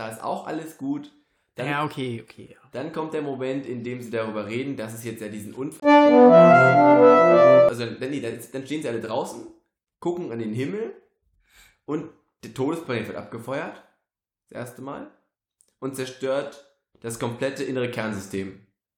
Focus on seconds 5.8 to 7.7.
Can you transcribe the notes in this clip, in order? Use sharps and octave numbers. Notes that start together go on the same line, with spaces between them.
D4 D5
B3
F3 E5
C3 F5
D4
B3
E5
F3
D5
C3